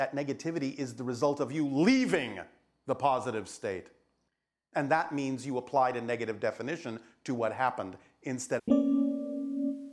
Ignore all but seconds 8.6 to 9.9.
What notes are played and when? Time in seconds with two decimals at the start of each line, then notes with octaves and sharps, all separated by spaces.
8.68 A#3 B3 C#4 D5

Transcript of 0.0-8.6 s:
That negativity is the result of you leaving the positive state. And that means you applied a negative definition to what happened instead